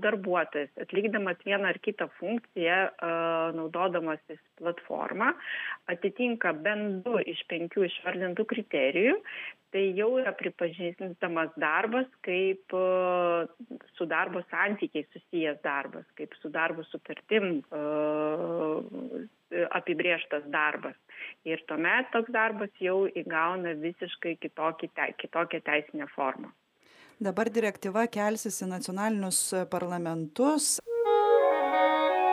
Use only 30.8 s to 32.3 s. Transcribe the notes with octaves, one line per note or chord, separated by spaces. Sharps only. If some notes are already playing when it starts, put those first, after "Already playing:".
A#4
G#4 A#4
C#5
F4 F#5
D#4
C#4 F#5
D#4 C#5
C#5
F#4 G#5